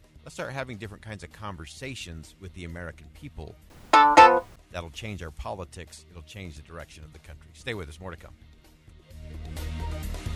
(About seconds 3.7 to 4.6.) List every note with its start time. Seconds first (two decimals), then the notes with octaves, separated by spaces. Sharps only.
3.93 D3 A4
4.17 F3 B3 A4